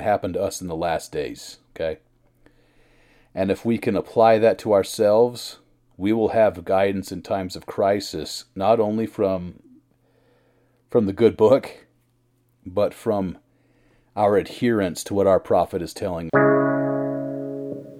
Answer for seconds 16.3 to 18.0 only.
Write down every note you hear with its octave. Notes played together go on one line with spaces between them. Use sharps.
C#3 G#3 E4